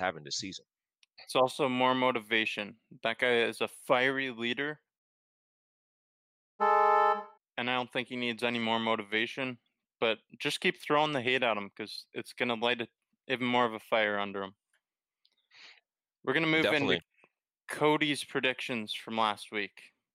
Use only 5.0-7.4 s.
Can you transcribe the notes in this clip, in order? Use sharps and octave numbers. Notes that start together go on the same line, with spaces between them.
G#3 A4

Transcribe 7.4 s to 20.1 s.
and I don't think he needs any more motivation. But just keep throwing the hate at him because it's going to light a, even more of a fire under him. We're going to move Definitely. into Cody's predictions from last week.